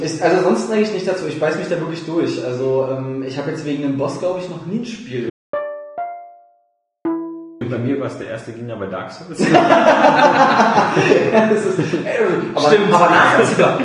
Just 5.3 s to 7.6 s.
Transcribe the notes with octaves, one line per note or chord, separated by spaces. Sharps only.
D5
F5
E4